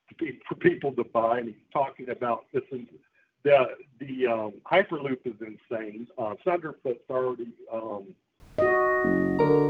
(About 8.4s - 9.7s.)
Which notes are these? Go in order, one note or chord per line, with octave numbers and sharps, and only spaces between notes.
F#4 D#5
F#1
D3 A#4 A#5